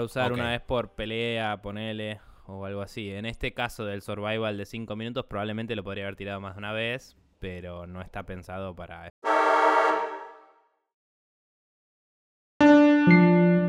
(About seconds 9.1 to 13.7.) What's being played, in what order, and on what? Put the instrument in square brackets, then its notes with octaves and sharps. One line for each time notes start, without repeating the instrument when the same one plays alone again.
[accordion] D#4 G4 A4 A#4 C#5 E5
[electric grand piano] D4
[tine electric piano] F3 C7